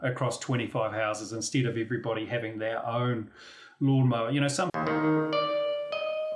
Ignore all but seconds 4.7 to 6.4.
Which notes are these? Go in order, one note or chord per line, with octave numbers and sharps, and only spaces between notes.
D#2
D#3
D5
D#5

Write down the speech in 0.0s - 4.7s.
across 25 houses instead of everybody having their own lawnmower. You know, some